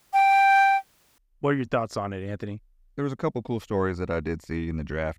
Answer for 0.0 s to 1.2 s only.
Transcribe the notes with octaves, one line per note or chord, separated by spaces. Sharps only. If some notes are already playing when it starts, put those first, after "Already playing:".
G5